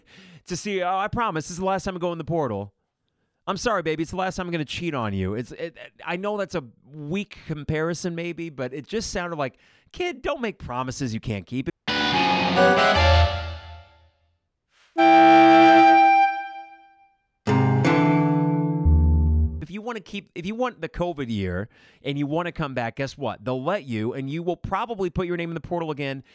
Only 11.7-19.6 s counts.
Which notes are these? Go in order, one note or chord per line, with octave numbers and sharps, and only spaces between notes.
D2 B4
F#2 F3 G#5
B3 G4 C#5 F#5
G#3 E5 F#5 G5
E2 D5 F5 A5
E4 G5
G#2 C3
D3 E3
D#2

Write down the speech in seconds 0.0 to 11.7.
to see. Oh, I promise. This is the last time I go in the portal. I'm sorry, baby. It's the last time I'm going to cheat on you. It's. It, I know that's a weak comparison, maybe, but it just sounded like, kid, don't make promises you can't keep.